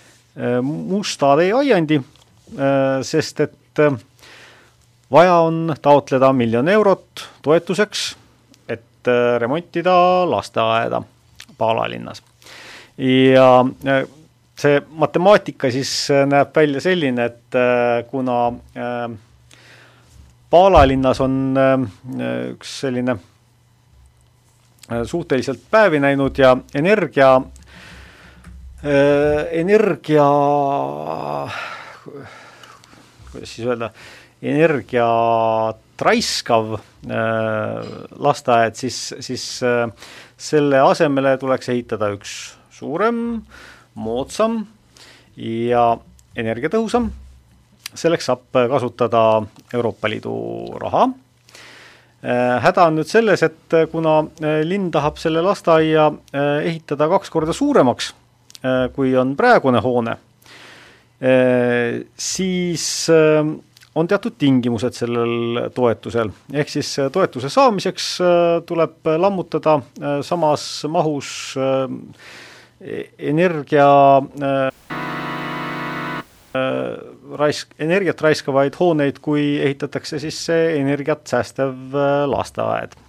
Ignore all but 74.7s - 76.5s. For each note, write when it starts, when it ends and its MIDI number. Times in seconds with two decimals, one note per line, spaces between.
74.90 76.20 50
74.90 76.20 53
74.90 76.20 59
74.90 76.20 63
74.90 76.20 64
74.90 76.20 66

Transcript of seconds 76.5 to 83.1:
raisk, energiat raiskavaid hooneid, kui ehitatakse siis see energiat säästev lasteaed.